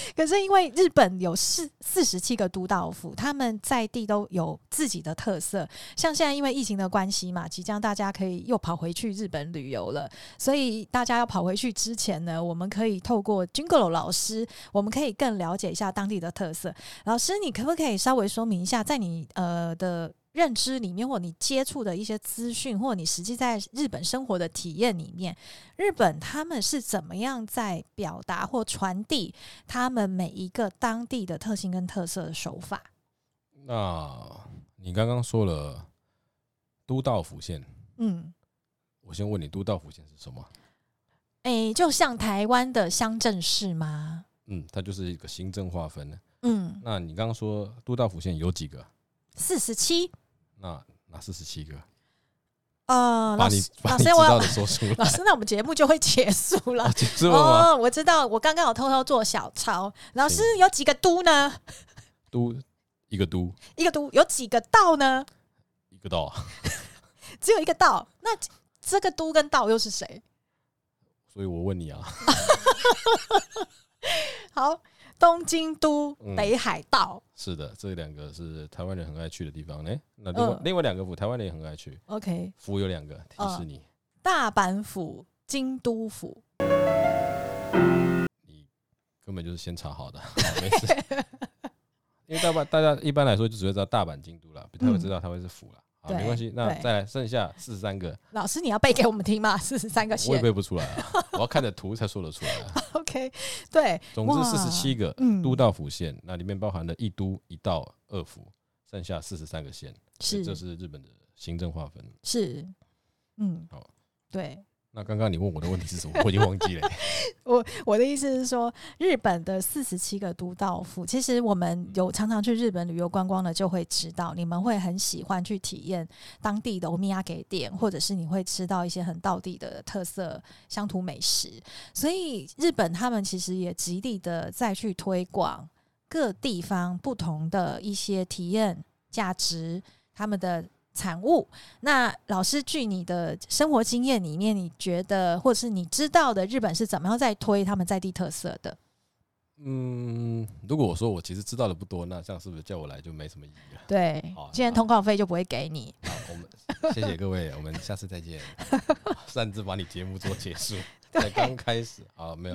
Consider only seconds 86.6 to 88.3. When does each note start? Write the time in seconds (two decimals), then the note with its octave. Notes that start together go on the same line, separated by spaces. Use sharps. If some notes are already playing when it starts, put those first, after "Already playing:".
Already playing: G2 E3 C#5
86.70 C#5
86.87 E5
87.04 F5
87.73 C2 C3 F3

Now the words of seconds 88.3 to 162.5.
你根本就是先查好的，好， 没事。因为大阪大家一般来说就只会知道大阪、京都了，不太会知道它会是府了。好，没关系。那再来剩下四十三个，老师你要背给我们听吗？四十三个，我也背不出来啊， 我要看着图才说得出来啊。OK，对，总之四十七个都道府县，那里面包含了一都、一道、二府，剩下四十三个县，是，这是日本的行政划分。是，嗯，好，对。那刚刚你问我的问题是什么？我已经忘记了。我我的意思是说，日本的四十七个都道府，其实我们有常常去日本旅游观光的，就会知道你们会很喜欢去体验当地的欧米亚给店，或者是你会吃到一些很道地的特色乡土美食。所以日本他们其实也极力的再去推广各地方不同的一些体验价值，他们的。产物。那老师，据你的生活经验里面，你觉得或者是你知道的，日本是怎么样在推他们在地特色的？嗯，如果我说我其实知道的不多，那这样是不是叫我来就没什么意义了？对，今天通告费就不会给你。好，我们谢谢各位，我们下次再见。擅自把你节目做结束，才刚开始啊，没有。